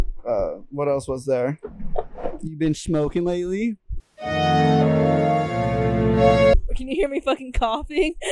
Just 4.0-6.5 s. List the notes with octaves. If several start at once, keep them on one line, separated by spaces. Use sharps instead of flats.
F2 D#3 A3 D#5 F#5
C#5 F5
C2 A#2 F3 A3
C#5 F5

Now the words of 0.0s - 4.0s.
uh, what else was there? you've been smoking lately?